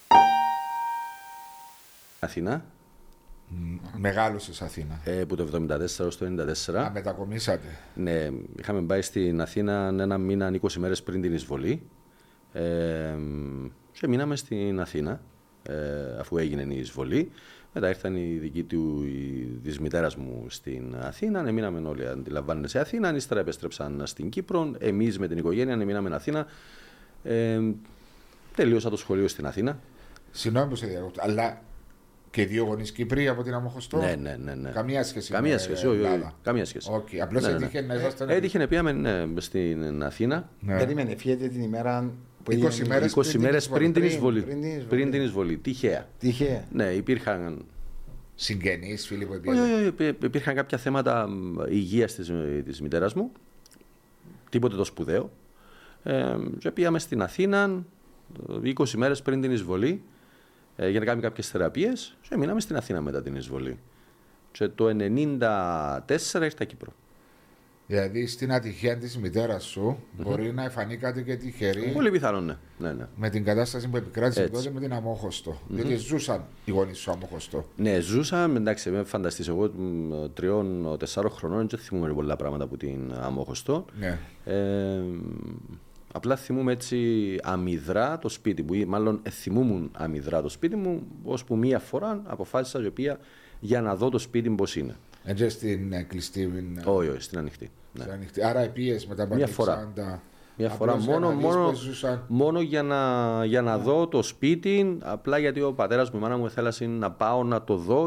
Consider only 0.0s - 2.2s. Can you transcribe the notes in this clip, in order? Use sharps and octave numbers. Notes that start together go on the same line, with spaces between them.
G5 A#5